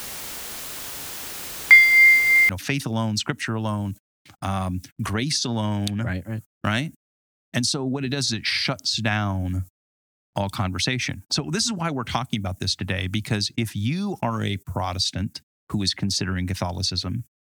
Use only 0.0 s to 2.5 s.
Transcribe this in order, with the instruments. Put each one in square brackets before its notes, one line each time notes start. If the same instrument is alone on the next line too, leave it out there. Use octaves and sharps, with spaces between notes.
[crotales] C7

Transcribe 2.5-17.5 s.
know, faith alone, scripture alone, um, grace alone, Right, right. right? And so what it does is it shuts down all conversation. So this is why we're talking about this today, because if you are a Protestant who is considering Catholicism,